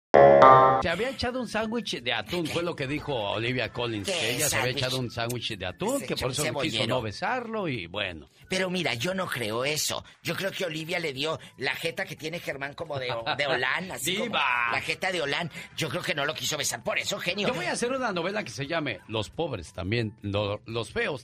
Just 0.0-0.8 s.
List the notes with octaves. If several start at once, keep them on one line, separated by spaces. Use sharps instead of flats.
C#2
C3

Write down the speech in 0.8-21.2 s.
Se había echado un sándwich de atún, fue lo que dijo Olivia Collins. ¿Qué Que ella se había echado un sándwich de atún, Se que por eso quiso no besarlo y bueno. Pero mira, yo no creo eso. Yo creo que Olivia le dio la jeta que tiene Germán como de, de Olán, así como ¡Diva! la jeta de Olán. Yo creo que no lo quiso besar por eso, genio. Yo voy a hacer una novela que se llame Los pobres también, lo- los feos